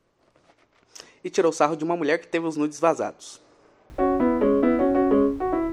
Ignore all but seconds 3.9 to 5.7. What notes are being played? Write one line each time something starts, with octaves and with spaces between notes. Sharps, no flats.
C#4 F#4
B3 E4
G#3 C#4
B3 E4
C#4 F#4
C#4 F#4
G#3 C#4
F#4
E4